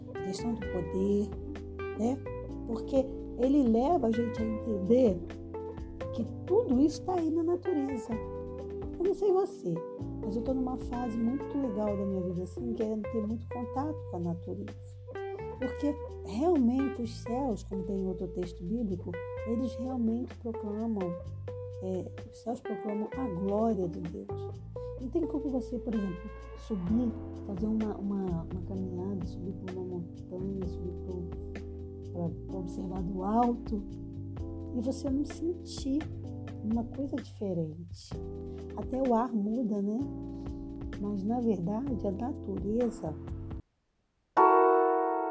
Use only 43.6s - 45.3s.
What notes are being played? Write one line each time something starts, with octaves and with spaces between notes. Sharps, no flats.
E4 F#4 A4 A#4